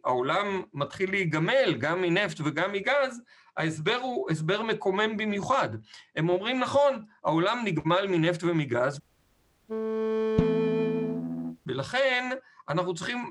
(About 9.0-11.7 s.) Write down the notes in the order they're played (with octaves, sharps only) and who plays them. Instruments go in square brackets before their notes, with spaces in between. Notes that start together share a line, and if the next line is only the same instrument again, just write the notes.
[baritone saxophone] A3
[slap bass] E3 B3 C4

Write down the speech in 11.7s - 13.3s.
ולכן אנחנו צריכים